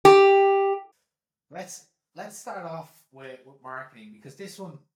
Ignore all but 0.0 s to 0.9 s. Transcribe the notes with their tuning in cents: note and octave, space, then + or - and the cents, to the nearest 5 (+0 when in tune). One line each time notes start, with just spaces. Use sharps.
G4 +5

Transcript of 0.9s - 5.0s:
Let's let's start off with, with marketing because this one